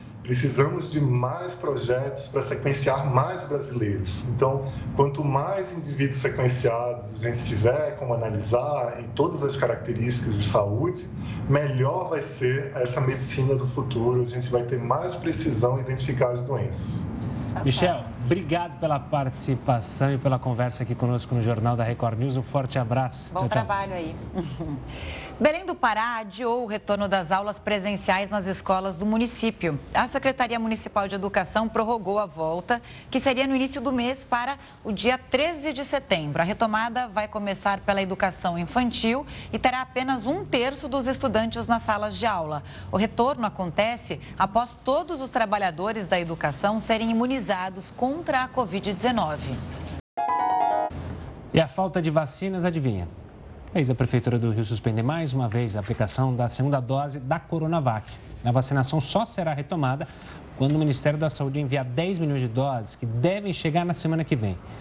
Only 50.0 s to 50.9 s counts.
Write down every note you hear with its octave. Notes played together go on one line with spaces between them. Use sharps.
F5 G#5
G#5 B5
F#5 A#5
F#5 A#5
F5 G#5
D#5 F#5